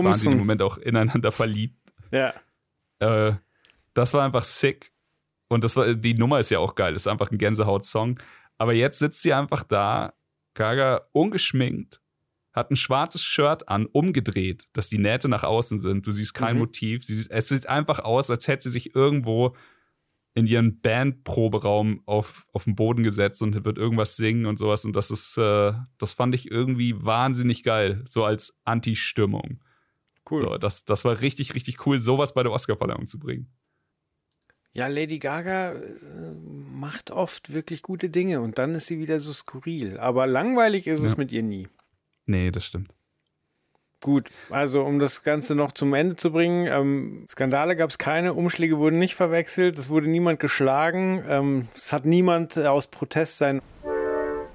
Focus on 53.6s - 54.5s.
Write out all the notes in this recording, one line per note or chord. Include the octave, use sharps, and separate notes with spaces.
D4 F#4 A4 C5 D5
D#5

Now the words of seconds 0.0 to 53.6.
waren sie im Moment auch ineinander verliebt. Ja. Äh, das war einfach sick. Und das war, die Nummer ist ja auch geil, das ist einfach ein Gänsehaut-Song. Aber jetzt sitzt sie einfach da, Gaga ungeschminkt, hat ein schwarzes Shirt an, umgedreht, dass die Nähte nach außen sind. Du siehst kein mhm. Motiv. Sie, es sieht einfach aus, als hätte sie sich irgendwo in ihren Bandproberaum auf, auf den Boden gesetzt und wird irgendwas singen und sowas. Und das ist, äh, das fand ich irgendwie wahnsinnig geil, so als Anti-Stimmung. Cool. So, das, das war richtig, richtig cool, sowas bei der Oscarverleihung zu bringen. Ja, Lady Gaga äh, macht oft wirklich gute Dinge und dann ist sie wieder so skurril. Aber langweilig ist ja. es mit ihr nie. Nee, das stimmt. Gut, also um das Ganze noch zum Ende zu bringen, ähm, Skandale gab es keine, Umschläge wurden nicht verwechselt, es wurde niemand geschlagen, ähm, es hat niemand aus Protest seinen